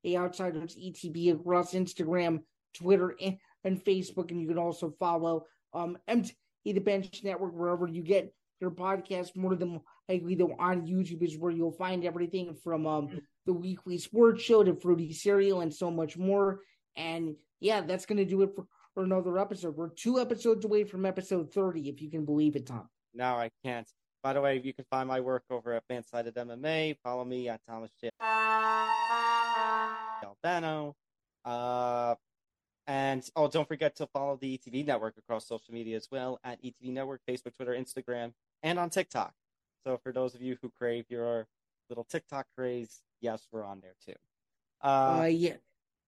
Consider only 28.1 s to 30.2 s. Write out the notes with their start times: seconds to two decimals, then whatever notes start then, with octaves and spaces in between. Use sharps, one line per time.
28.22 A3 A5
28.65 A#5
29.09 A#3
29.54 A3